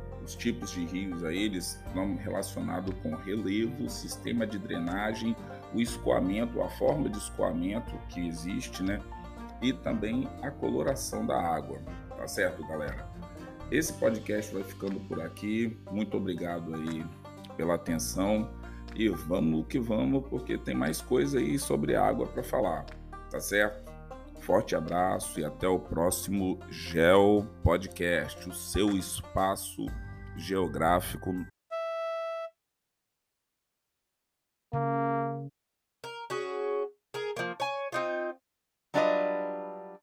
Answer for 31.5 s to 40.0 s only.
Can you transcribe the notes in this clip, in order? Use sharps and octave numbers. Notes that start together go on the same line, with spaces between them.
E5
C#3 A#3
A#4
C#4 F#4 G#4
G#4 A#4
F3 A#3
C#5 G#5
C4 D#4 F4
F#3 G3 D4 F4 B4 D#5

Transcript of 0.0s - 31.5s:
os tipos de rios aí eles estão relacionados com relevo, sistema de drenagem, o escoamento, a forma de escoamento que existe, né? E também a coloração da água, tá certo, galera? Esse podcast vai ficando por aqui. Muito obrigado aí pela atenção e vamos que vamos, porque tem mais coisa aí sobre água para falar, tá certo? Forte abraço e até o próximo Geo Podcast, o seu espaço geográfico